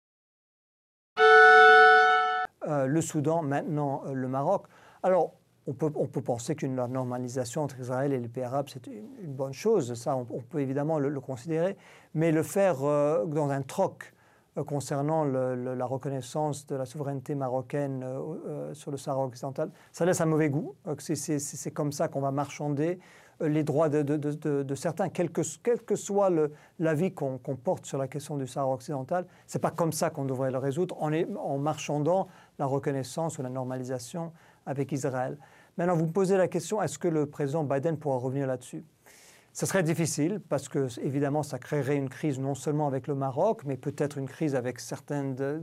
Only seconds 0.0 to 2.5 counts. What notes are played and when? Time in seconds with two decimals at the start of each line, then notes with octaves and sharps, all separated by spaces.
1.18 A4 F#5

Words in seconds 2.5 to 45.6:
euh, le Soudan, maintenant le Maroc. Alors, on peut, on peut penser qu'une normalisation entre Israël et les pays arabes, c'est une, bonne chose, ça on, peut évidemment le, considérer, mais le faire dans un troc concernant la reconnaissance de la souveraineté marocaine sur le Sahara occidental, ça laisse un mauvais goût. C'est comme ça qu'on va marchander les droits de, certains, quel que, soit l'avis qu'on porte sur la question du Sahara occidental. Ce n'est pas comme ça qu'on devrait le résoudre, en, marchandant la reconnaissance ou la normalisation avec Israël. Maintenant, vous me posez la question, est-ce que le président Biden pourra revenir là-dessus? Ce serait difficile parce que, évidemment, ça créerait une crise non seulement avec le Maroc, mais peut-être une crise avec certains